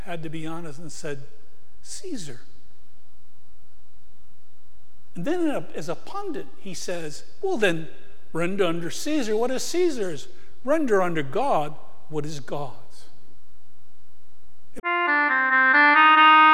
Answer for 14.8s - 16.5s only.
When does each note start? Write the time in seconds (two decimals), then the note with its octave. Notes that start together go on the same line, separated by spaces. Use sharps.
14.85 F4
15.08 D4
15.29 C4
15.51 C4
15.74 D4
15.95 D#4
16.17 D#4